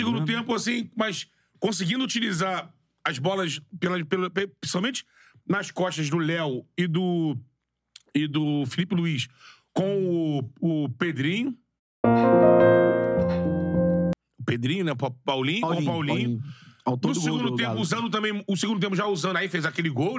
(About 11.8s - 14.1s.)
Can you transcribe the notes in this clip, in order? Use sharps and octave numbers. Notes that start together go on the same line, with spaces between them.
A#2 A#3
C4
F3
D#5
A#2 C5
F3
F2
D#3
F2 C5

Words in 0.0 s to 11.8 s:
segundo né? tempo, assim, mas conseguindo utilizar as bolas, pela, pela, pe- principalmente nas costas do Léo e do, e do Felipe Luiz, com o, o Pedrinho.